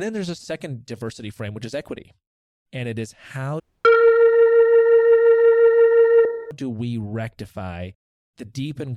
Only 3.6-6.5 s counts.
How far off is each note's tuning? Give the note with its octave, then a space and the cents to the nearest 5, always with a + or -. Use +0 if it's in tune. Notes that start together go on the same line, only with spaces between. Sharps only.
A#4 -20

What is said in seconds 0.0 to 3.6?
then there's a second diversity frame, which is equity. And it is how